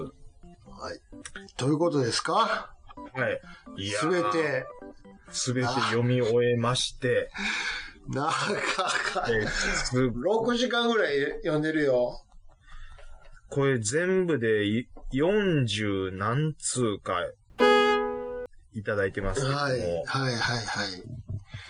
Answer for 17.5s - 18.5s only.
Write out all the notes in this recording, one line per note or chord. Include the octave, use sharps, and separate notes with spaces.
B3 G#4 B4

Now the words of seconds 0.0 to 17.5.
ははい。ということですか？い。いすべ。て、すべて読み終えまして、なんか、えーす6時間ぐらい読んでるよ。これ全部でい40何通か